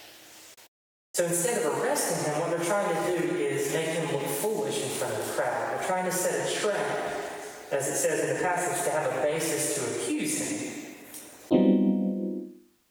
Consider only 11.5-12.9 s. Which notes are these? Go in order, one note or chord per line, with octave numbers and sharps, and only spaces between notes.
F#3 G3 B3 C4 D#4 F4